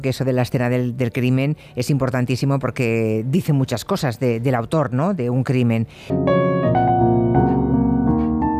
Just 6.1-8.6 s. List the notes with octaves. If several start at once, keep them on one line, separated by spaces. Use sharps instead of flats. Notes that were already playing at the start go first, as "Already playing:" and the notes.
Already playing: F2 C#3 F#3 D#5
F2 C#3 F#3 C#5
C2 A#2 F3 A#3 D#5
F#5
F#5
C2 A#2 F3 A#3
C#2 C3 F#3 A#3 F#5
C#2 C3 F#3 A#3
D#2 D#3 A#3
D#3 A#3 A5